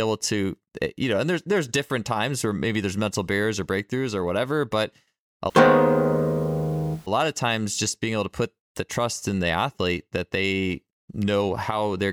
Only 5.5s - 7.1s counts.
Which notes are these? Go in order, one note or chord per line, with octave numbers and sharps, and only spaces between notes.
D#2 D#3 G#3 B3 C5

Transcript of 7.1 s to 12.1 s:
lot of times just being able to put the trust in the athlete that they know how they're